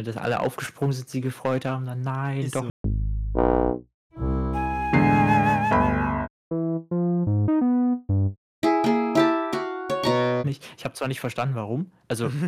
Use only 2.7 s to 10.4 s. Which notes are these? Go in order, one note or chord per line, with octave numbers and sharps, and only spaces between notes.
G#1
B1
C2 E4
G#5
E2 A2 D3 G#3 C7
G1 D2 B5
E3
F3
G#2
D#4
B3
G2
E4 G#4
A#3 G#4
E4 G4 A5
F#4 F5
C#5
B2 A#5 C#6